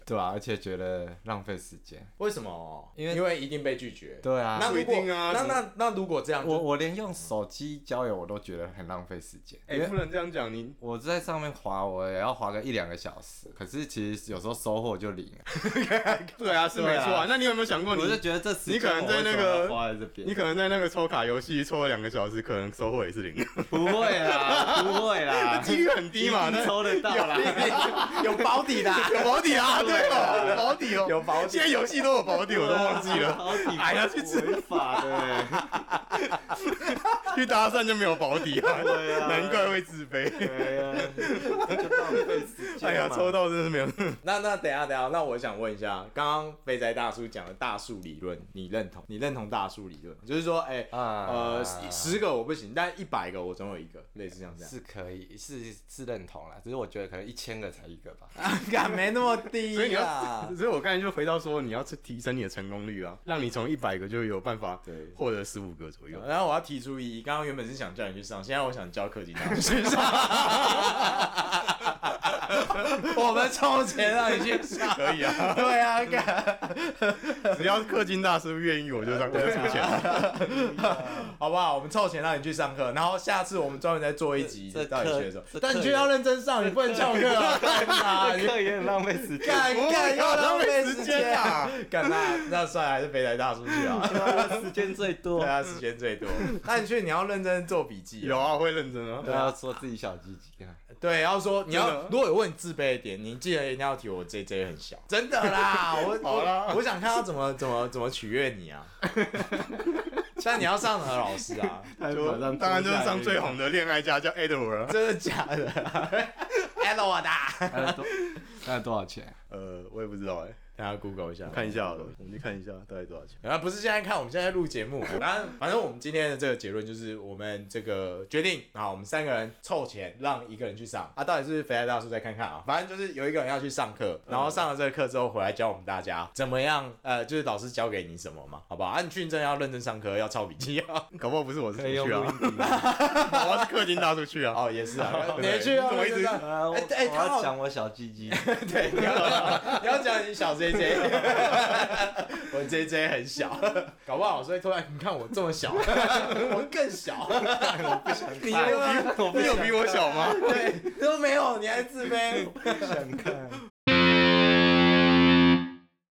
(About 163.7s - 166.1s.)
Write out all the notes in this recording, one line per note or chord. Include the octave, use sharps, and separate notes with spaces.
F3 C4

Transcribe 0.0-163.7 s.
对啊，而且觉得浪费时间。为什么？因为因为一定被拒绝。对啊不一那如果定啊那那那如果这样，我我连用手机交友我都觉得很浪费时间。哎，不能这样讲，你我在上面滑，我也要滑个一两个小时，可是其实有时候收获就零了。对啊，是没错啊。那你有没有想过，你我就觉得这时间你可能在那个要花在这边，你可能在那个抽卡游戏抽了两个小时，可能收获也是零，不会啦， 不会啦，几率很低嘛？那一定抽得到啦。有保底的啊，有保底啊，对哦，保底哦，有保底。现在游戏都有保底，我都忘记了。好 底哎呀去吃。违法的欸，去搭讪就没有保底啊，对啊难怪会自卑。对呀，就浪费时间嘛哎呀，抽到真的是没有。那那等一下等一下，那我想问一下，刚刚肥宅大叔讲的大数理论，你认同？你认同大数理论？就是说，哎、啊呃，十个我不行，但一百个我总有一个，类似像这样。是可以，是是认同啦，只是我觉得可能一千个才一个吧。敢没那么低 所以你啊要，！所以我刚才就回到说，你要去提升你的成功率啊，让你从一百个就有办法对获得十五个左右。然后我要提出异议，刚刚原本是想叫你去上，现在我想教课金大叔去上。我们凑钱让你去上，可以啊，对啊，干只要氪金大师愿意，我就让我就出钱。好不好？我们凑钱让你去上课，然后下次我们专门再做一集这到底学什么，但你就要认真上，你不能翘课啊！课也很浪费时间，干干要浪费时间啊啊！！干那那算了，还是肥宅大叔去啊！时间最多对。啊，时间最多。但你去你要认真做笔记啊。有啊，会认真啊。不要说自己小鸡鸡啊！对，要说你要如果有问你自卑的点，你记得一定要提我 J J 很小，真的啦， 我好啦我我想看他怎么怎么怎么取悦你啊。像你要上何老师啊？就当然就是上最红的恋爱家叫 Edward 啊。真的假的？Edward 的 那多少钱？呃，我也不知道哎，大家 Google 一下，看一下好了，我们去看一下大概多少钱。啊，不是现在看，我们现在录节目。反正反正我们今天的这个结论就是，我们这个决定啊，我们三个人凑钱让一个人去上啊，到底是肥仔大叔再看看啊？反正就是有一个人要去上课，然后上了这个课之后回来教我们大家怎么样，呃，就是老师教给你什么嘛，好不好？啊，你去真的要认真上课，要抄笔记啊。搞不好不是我是可以用去啊。我 是氪金大叔去啊。哦，也是啊，你去啊？我一直哎哎我他好要讲我小鸡鸡。对，你要 你要讲你小 J J，我 J J 很小，搞不好所以突然你看我这么小， 我更小，我不想你看有比你有比我小吗？对。都没有，你还自卑，想看，